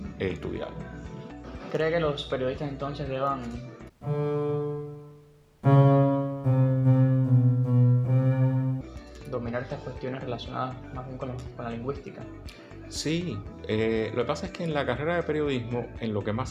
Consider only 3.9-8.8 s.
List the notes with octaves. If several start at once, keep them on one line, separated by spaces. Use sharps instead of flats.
D3
C#3
C3
C3
B2
B2
C3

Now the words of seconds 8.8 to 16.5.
dominar estas cuestiones relacionadas más bien con, la lingüística? Sí, eh, lo que pasa es que en la carrera de periodismo en lo que más